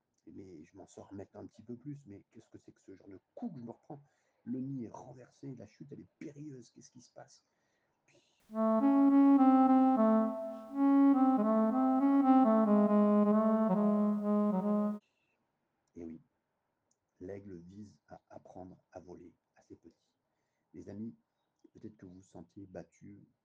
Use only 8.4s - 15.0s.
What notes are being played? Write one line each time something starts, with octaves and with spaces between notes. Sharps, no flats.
A3
C#4
C#4
C4
C4
A3
C#4
C4
G#3
A3
C4
C#4
C4
A3
G#3
G#3
G#3
A3
F#3
G#3
G#3
F#3
G#3